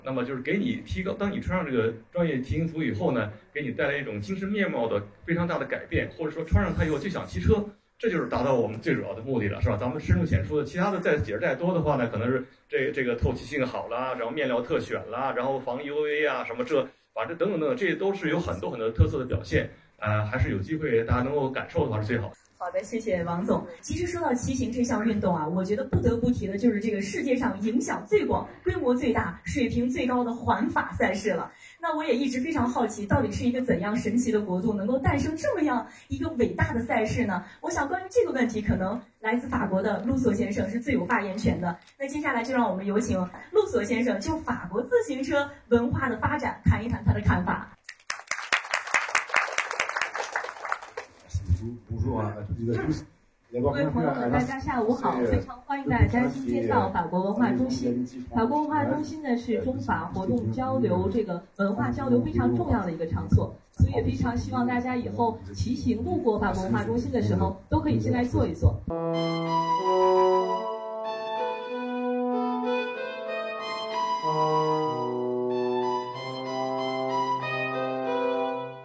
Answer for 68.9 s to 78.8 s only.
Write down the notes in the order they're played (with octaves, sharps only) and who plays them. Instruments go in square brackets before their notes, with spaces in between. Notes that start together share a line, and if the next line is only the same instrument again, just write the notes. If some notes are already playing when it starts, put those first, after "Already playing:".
Already playing: [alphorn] E3
[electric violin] C6
B5
[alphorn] F#3
A3
[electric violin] A5
B4
[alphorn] B3
[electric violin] A4
B4
[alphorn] A3 [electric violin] C5
[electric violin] D#5
C6
B5
[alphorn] D#3
B2
[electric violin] A5
B5
[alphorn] C3 [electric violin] C6
[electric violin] B5
C6
B5
[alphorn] C3 [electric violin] D#5
[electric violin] C5
B4